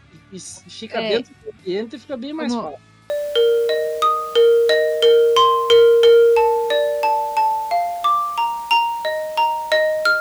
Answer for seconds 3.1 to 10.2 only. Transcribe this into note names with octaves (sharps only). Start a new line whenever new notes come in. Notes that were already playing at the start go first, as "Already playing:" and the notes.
Already playing: D5
A#4
D#5
D#6
A#4
D#5
A#4
C6
A#4
A#4
A5
D5
A5
A5
F5
D6
A#5
A#5
D#5
A#5
D#5
F6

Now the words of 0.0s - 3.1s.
E fica é, dentro do ambiente fica bem mais como, fácil.